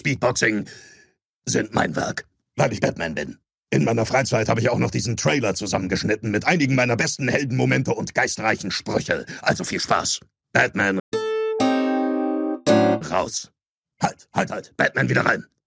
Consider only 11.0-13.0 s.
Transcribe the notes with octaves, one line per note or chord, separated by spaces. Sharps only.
A4
C4 D#4 G4 C#5
A2 F#3 C#4 D4 C5